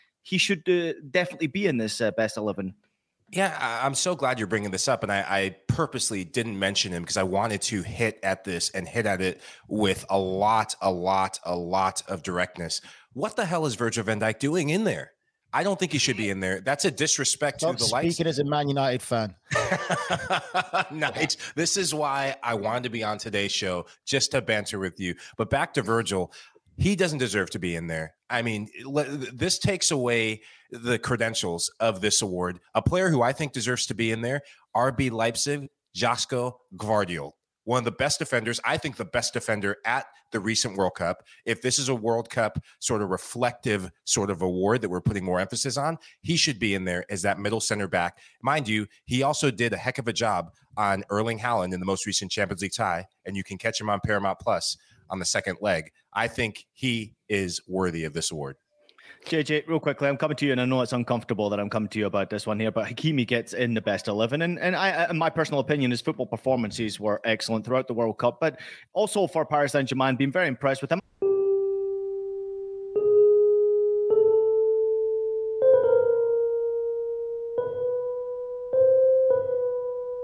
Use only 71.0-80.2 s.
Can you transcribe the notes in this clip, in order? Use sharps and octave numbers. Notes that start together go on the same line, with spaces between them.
G4
G#4
A4
C5
B4
A#4
B4
C5
B4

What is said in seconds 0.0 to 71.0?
he should uh, definitely be in this uh, best 11. Yeah, I'm so glad you're bringing this up. And I, I purposely didn't mention him because I wanted to hit at this and hit at it with a lot, a lot, a lot of directness. What the hell is Virgil van Dijk doing in there? I don't think he should be in there. That's a disrespect Stop to the lights. Speaking as a Man United fan. nice. This is why I wanted to be on today's show just to banter with you. But back to Virgil he doesn't deserve to be in there. I mean, this takes away the credentials of this award. A player who I think deserves to be in there, RB Leipzig, Joško Gvardiol. One of the best defenders, I think the best defender at the recent World Cup. If this is a World Cup sort of reflective sort of award that we're putting more emphasis on, he should be in there as that middle center back. Mind you, he also did a heck of a job on Erling Haaland in the most recent Champions League tie, and you can catch him on Paramount Plus on the second leg. I think he is worthy of this award. JJ, real quickly, I'm coming to you, and I know it's uncomfortable that I'm coming to you about this one here, but Hakimi gets in the best 11. And, and I, in my personal opinion, his football performances were excellent throughout the World Cup, but also for Paris Saint Germain, being very impressed with him.